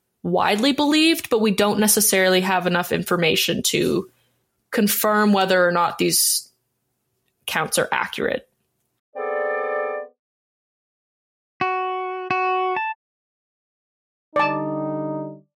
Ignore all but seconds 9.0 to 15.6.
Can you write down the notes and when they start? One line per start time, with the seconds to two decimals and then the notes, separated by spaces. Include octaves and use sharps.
9.16 B3 C4 G#4 A4 C5 D5
11.61 F#4
12.31 F#4
12.76 A5
14.36 D3 G3 D#4 D5 A5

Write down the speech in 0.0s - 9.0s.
widely believed, but we don't necessarily have enough information to confirm whether or not these counts are accurate.